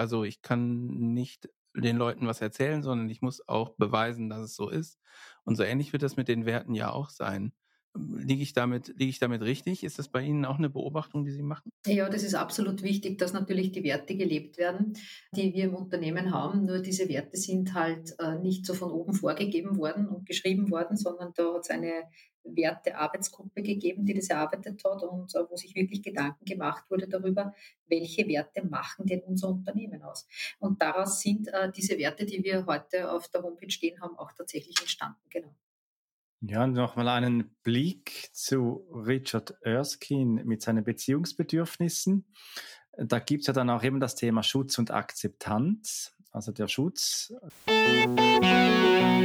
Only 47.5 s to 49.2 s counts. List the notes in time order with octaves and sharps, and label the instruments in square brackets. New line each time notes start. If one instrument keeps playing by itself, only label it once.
[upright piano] A3 [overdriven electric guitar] A4
[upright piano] B2
B2
[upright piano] B3 [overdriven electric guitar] A4
[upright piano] F#4
[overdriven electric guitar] F#3
[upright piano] B3
A3
F#4
B2